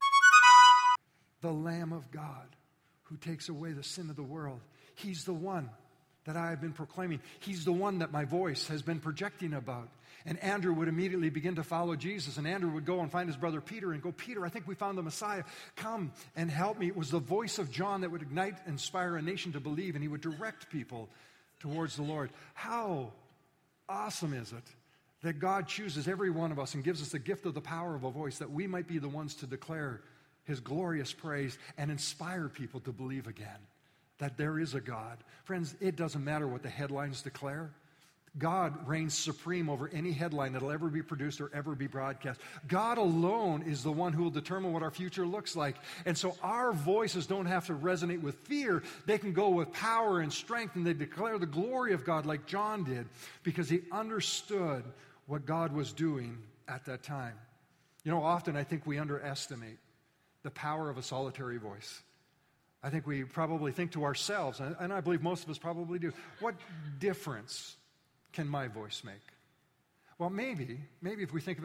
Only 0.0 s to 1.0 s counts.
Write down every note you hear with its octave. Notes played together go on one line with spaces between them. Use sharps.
C#6
C#6
F#6
D#6
B5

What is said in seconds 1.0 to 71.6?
the Lamb of God who takes away the sin of the world. He's the one that I have been proclaiming. He's the one that my voice has been projecting about. And Andrew would immediately begin to follow Jesus. And Andrew would go and find his brother Peter and go, Peter, I think we found the Messiah. Come and help me. It was the voice of John that would ignite, inspire a nation to believe, and he would direct people towards the Lord. How awesome is it that God chooses every one of us and gives us the gift of the power of a voice that we might be the ones to declare his glorious praise and inspire people to believe again that there is a God. Friends, it doesn't matter what the headlines declare. God reigns supreme over any headline that'll ever be produced or ever be broadcast. God alone is the one who will determine what our future looks like. And so our voices don't have to resonate with fear. They can go with power and strength and they declare the glory of God like John did because he understood what God was doing at that time. You know, often I think we underestimate the power of a solitary voice. I think we probably think to ourselves, and I believe most of us probably do, what difference can my voice make? Well, maybe, maybe if we think of